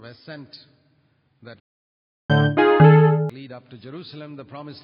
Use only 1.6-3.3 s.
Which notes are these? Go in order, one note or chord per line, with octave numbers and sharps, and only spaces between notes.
A2 D3 G6
D#4 F4 G#4
D#3 G#4 A4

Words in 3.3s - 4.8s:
lead up to Jerusalem, the promised